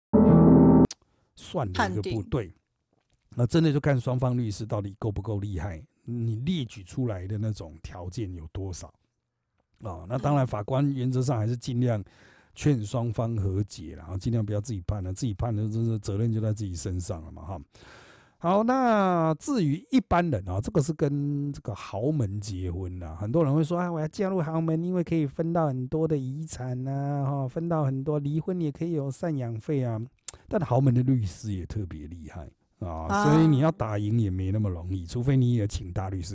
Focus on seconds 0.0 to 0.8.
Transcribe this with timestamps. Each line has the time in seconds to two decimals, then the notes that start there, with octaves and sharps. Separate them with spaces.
0.13 E1 A3
0.29 E3
0.46 C3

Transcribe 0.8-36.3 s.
算的一个部队，那真的就看双方律师到底够不够厉害，你列举出来的那种条件有多少啊？那当然，法官原则上还是尽量劝双方和解，然后尽量不要自己判了，自己判了这是责任就在自己身上了嘛，哈。好，那至于一般人啊，这个是跟这个豪门结婚的，很多人会说啊，我要嫁入豪门，因为可以分到很多的遗产呐，哈，分到很多，离婚也可以有赡养费啊。但豪门的律师也特别厉害啊，所以你要打赢也没那么容易，除非你也请大律师。